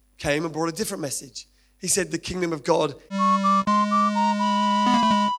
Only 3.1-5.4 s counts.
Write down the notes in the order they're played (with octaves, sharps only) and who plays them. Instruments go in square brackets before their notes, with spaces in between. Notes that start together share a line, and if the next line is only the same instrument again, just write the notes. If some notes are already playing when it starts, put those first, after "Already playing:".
Already playing: [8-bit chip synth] G3
[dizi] C#6
D6
[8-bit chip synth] G#3 [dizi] C6
[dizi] D6
A#5
B5
[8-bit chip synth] B3
A#3
A3
G#3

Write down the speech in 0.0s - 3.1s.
came and brought a different message. He said, The kingdom of God